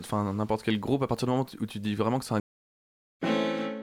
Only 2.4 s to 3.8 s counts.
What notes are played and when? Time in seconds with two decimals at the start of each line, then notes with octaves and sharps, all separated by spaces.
3.23 E3 A3 C4 C#4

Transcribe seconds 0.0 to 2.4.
enfin n'importe quel groupe, à partir du moment où tu dis vraiment que c'est un